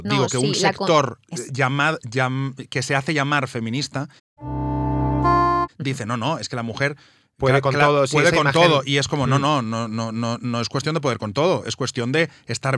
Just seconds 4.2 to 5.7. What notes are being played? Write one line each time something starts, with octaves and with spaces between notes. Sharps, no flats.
C2 D4
F4